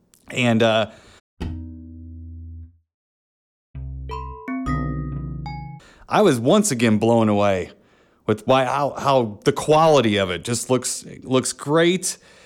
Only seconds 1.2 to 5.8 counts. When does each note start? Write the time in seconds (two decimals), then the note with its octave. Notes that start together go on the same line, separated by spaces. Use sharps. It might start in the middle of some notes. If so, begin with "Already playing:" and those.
1.41 E2 D#4
3.75 C2
4.09 A4 B5 C6
4.48 C4
4.66 B1 D3 D#3 C4 D#6 A#6 B6
5.12 C#3 E3
5.46 G#5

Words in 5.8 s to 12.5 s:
I was once again blown away with why how, how the quality of it just looks looks great.